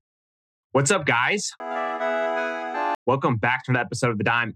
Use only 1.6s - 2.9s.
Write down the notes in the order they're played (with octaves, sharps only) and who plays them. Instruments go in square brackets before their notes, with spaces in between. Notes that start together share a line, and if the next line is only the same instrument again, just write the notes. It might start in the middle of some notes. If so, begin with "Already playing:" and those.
Already playing: [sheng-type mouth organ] B3 E4 G#4
F5
D5 E5
B3 E4 G#4 E5 F#5
F#5 G#5
D4 F4 G#4 G5 A5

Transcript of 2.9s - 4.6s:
Welcome back to another episode of The Dime.